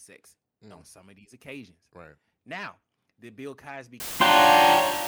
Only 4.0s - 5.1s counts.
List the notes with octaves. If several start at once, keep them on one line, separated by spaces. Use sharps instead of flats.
D4 F4 G4 C#5 F#5 G5 A#5 C6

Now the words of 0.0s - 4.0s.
sex on some of these occasions. Right. Now, the Bill Cosby